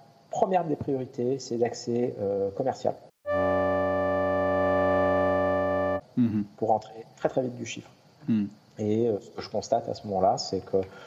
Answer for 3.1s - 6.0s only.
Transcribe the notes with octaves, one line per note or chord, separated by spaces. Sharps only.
F#2 D5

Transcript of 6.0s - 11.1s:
mhm. pour rentrer très très vite du chiffre. Mhm. Et euh, ce que je constate à ce moment-là, c'est que